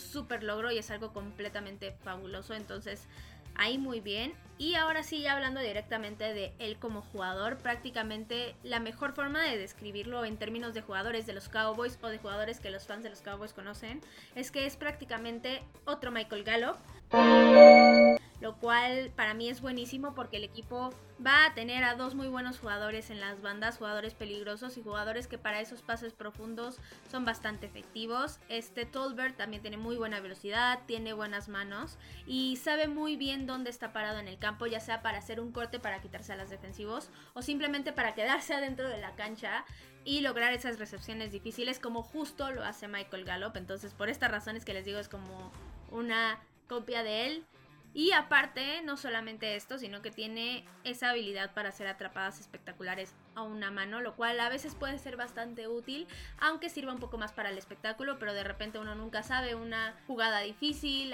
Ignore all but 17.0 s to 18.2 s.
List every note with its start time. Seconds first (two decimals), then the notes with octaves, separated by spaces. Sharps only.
17.13 A#3 D#4 C5 D5 A#5
17.56 D5 F#5 C#7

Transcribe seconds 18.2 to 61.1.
lo cual para mí es buenísimo porque el equipo va a tener a dos muy buenos jugadores en las bandas, jugadores peligrosos y jugadores que para esos pases profundos son bastante efectivos. Este Tolbert también tiene muy buena velocidad, tiene buenas manos y sabe muy bien dónde está parado en el campo, ya sea para hacer un corte para quitarse a los defensivos o simplemente para quedarse adentro de la cancha y lograr esas recepciones difíciles como justo lo hace Michael Gallup. Entonces por estas razones que les digo es como una copia de él. Y aparte, no solamente esto, sino que tiene esa habilidad para hacer atrapadas espectaculares a una mano, lo cual a veces puede ser bastante útil, aunque sirva un poco más para el espectáculo, pero de repente uno nunca sabe una jugada difícil,